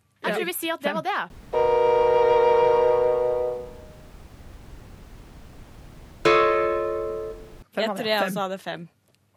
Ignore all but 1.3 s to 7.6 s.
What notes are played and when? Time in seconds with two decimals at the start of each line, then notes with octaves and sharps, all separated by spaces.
1.54 B2 A#4
6.25 F4 A4 C#5 D#5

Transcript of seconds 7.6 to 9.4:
Jeg tror jeg også hadde fem.